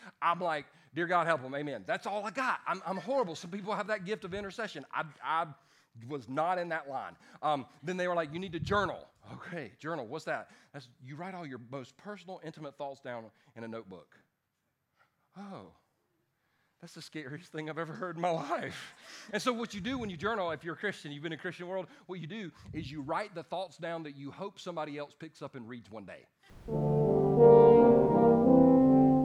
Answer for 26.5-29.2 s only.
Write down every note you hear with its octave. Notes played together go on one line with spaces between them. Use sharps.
D2 D3 F3 A3
F2 D3 G3
D2 D3 G3 A#3
D2 C3 G3
G2 E3 G3 A#3
E2 C3 E3 G3 C4
F2 D3 G3